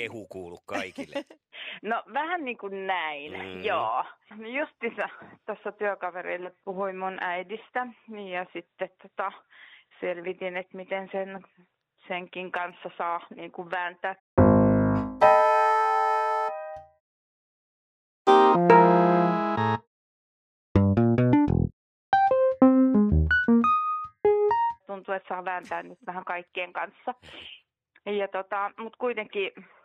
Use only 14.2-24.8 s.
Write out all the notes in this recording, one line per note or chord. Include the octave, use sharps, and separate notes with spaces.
G#1
A4 D#5 G5 B5
A#3 C4 D#4 G4
F3
G#3 E4 A#4
A2 G#4 A#5
G2
A#2
B2
D4
E1
G5
C5
C4
G#3
D#2
F#6
A#3
D#6
G#4
A#5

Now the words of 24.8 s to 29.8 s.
Tuntuu, että saa vääntää nyt vähän kaikkien kanssa. Ja tota, mutta kuitenkin